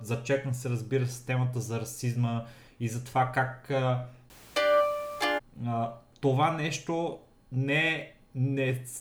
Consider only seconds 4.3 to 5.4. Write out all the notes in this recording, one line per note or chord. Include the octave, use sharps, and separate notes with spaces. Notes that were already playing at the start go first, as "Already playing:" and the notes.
D4 G4 D5
D4 F4 G#4